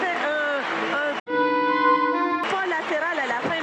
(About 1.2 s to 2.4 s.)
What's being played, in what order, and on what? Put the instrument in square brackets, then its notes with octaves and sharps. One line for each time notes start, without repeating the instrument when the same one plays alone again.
[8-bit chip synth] D4 D#4 [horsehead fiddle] B4
[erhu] C6
F4